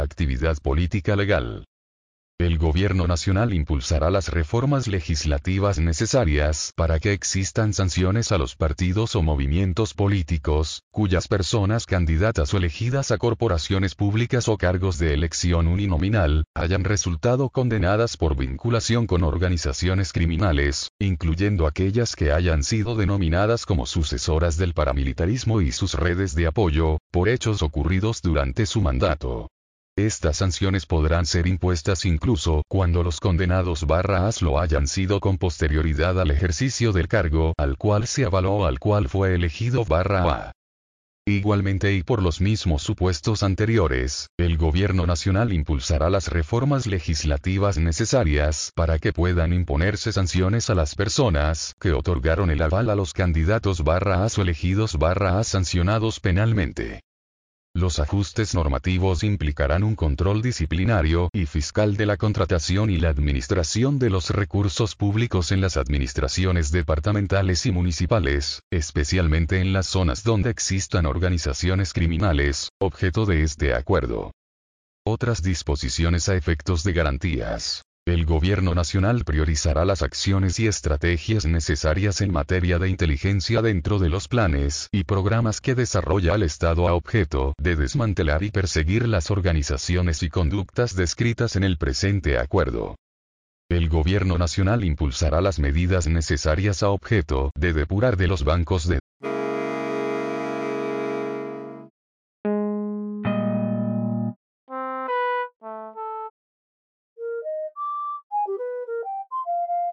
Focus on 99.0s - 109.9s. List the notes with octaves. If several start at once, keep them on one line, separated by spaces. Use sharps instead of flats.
C#3 G#3 A#3 E4
G#3
A#2 G3 D#5
C4
B4
A3
A4
A#4
D#5
D6
G#5
G4
B4
A#4
G5
C6
F5
F5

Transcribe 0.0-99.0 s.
actividad política legal. El gobierno nacional impulsará las reformas legislativas necesarias para que existan sanciones a los partidos o movimientos políticos, cuyas personas candidatas o elegidas a corporaciones públicas o cargos de elección uninominal, hayan resultado condenadas por vinculación con organizaciones criminales, incluyendo aquellas que hayan sido denominadas como sucesoras del paramilitarismo y sus redes de apoyo, por hechos ocurridos durante su mandato. Estas sanciones podrán ser impuestas incluso cuando los condenados barras lo hayan sido con posterioridad al ejercicio del cargo al cual se avaló al cual fue elegido barra A. Igualmente y por los mismos supuestos anteriores, el gobierno nacional impulsará las reformas legislativas necesarias para que puedan imponerse sanciones a las personas que otorgaron el aval a los candidatos barra o elegidos barra sancionados penalmente. Los ajustes normativos implicarán un control disciplinario y fiscal de la contratación y la administración de los recursos públicos en las administraciones departamentales y municipales, especialmente en las zonas donde existan organizaciones criminales, objeto de este acuerdo. Otras disposiciones a efectos de garantías. El gobierno nacional priorizará las acciones y estrategias necesarias en materia de inteligencia dentro de los planes y programas que desarrolla el Estado a objeto de desmantelar y perseguir las organizaciones y conductas descritas en el presente acuerdo. El gobierno nacional impulsará las medidas necesarias a objeto de depurar de los bancos de